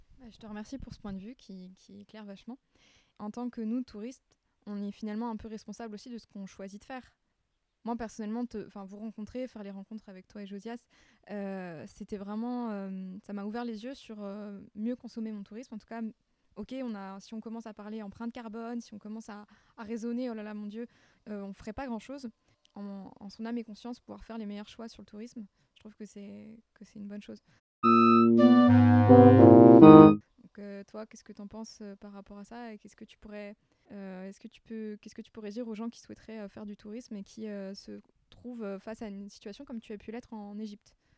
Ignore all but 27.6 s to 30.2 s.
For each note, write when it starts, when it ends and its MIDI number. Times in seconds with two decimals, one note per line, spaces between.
27.84 28.63 46
27.84 28.21 87
27.84 28.21 88
28.39 29.00 59
28.39 28.66 74
28.68 29.63 44
29.08 29.80 48
29.08 29.30 59
29.38 29.79 46
29.38 30.03 64
29.81 30.09 41
29.81 30.10 44
29.81 30.06 51
29.81 30.09 59
29.81 30.09 87